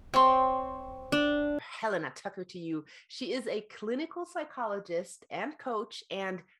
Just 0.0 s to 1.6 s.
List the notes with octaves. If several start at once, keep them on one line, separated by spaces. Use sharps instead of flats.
C4 C#5 C6
D4